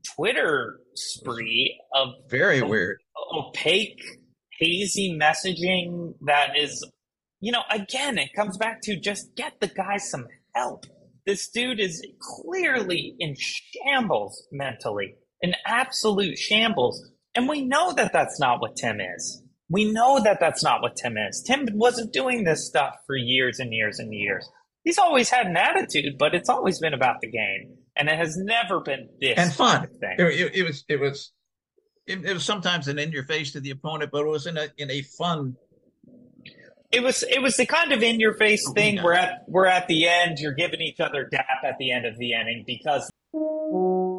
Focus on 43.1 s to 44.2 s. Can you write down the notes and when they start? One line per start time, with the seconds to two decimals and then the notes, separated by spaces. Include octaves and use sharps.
43.34 D#4
43.72 F#3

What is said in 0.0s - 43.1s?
Twitter spree of very weird, opaque hazy messaging that is, you know, again, it comes back to just get the guy some help. This dude is clearly in shambles mentally, in absolute shambles. And we know that that's not what Tim is. We know that that's not what Tim is. Tim wasn't doing this stuff for years and years and years. He's always had an attitude, but it's always been about the game, and it has never been this and fun. thing. It, it, was it was it, it was sometimes an in your face to the opponent, but it was in a in a fun it was it was the kind of in your face oh, thing where at we're at the end you're giving each other dap at the end of the inning because